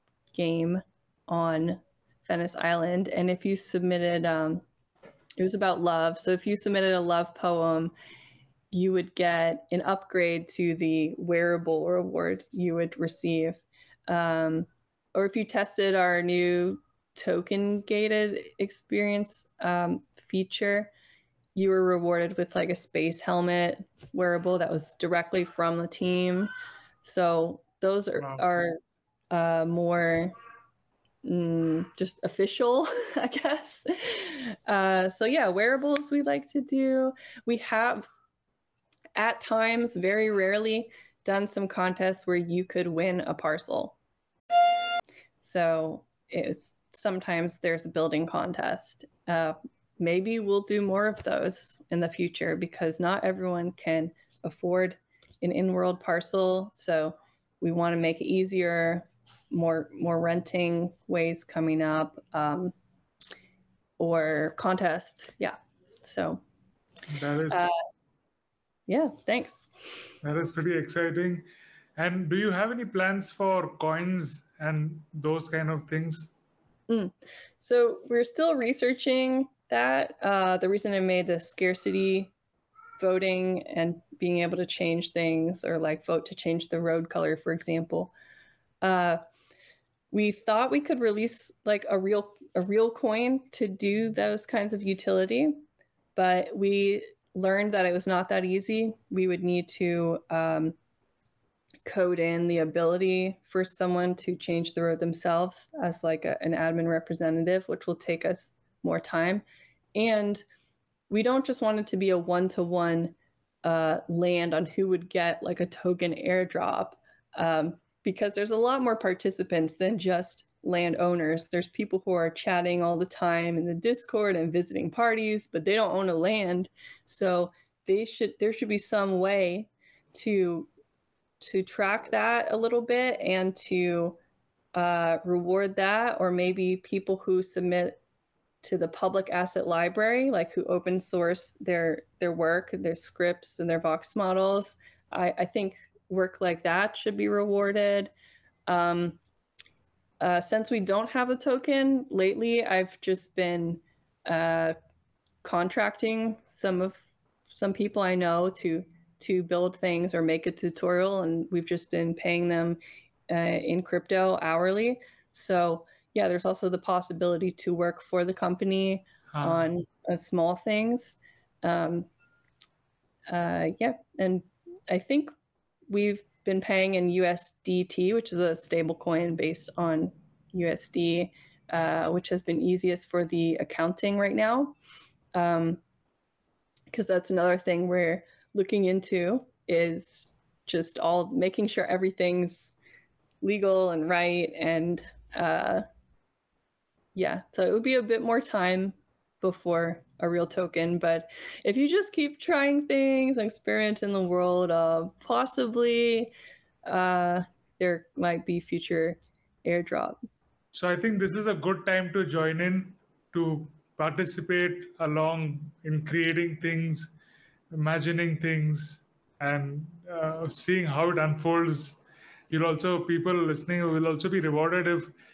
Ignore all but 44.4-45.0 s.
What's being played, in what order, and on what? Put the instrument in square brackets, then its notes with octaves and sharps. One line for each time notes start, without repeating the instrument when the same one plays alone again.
[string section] F5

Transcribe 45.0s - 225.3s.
So it's sometimes there's a building contest. Uh, maybe we'll do more of those in the future because not everyone can afford an in-world parcel. So we want to make it easier, more more renting ways coming up, um, or contests. Yeah. So That is Uh, yeah, thanks. that is pretty exciting. And do you have any plans for coins and those kind of things? So we're still researching that. Uh, the reason I made the scarcity voting and being able to change things, or like vote to change the road color, for example. Uh, we thought we could release like a real a real coin to do those kinds of utility, but we learned that it was not that easy. We would need to um, code in the ability for someone to change the road themselves as like a, an admin representative, which will take us more time. And we don't just want it to be a one-to-one uh, land on who would get like a token airdrop, um, because there's a lot more participants than just landowners. There's people who are chatting all the time in the Discord and visiting parties, but they don't own a land, so they should there should be some way to to track that a little bit and to uh, reward that, or maybe people who submit to the public asset library, like who open source their their work, their scripts, and their Vox models. I, I think work like that should be rewarded. Um, uh, since we don't have a token lately, I've just been uh, contracting some of some people I know to to build things or make a tutorial, and we've just been paying them uh, in crypto hourly. So yeah, there's also the possibility to work for the company Huh. on uh, small things. Um, uh, yeah, and I think we've been paying in USDT, which is a stable coin based on USD, uh, which has been easiest for the accounting right now. Because that's another thing we're looking into is just all making sure everything's legal and right and uh, yeah so it would be a bit more time before a real token but if you just keep trying things and experiment in the world uh, possibly uh, there might be future airdrop So I think this is a good time to join in to participate along in creating things, imagining things, and uh, seeing how it unfolds. You'll also people listening will also be rewarded if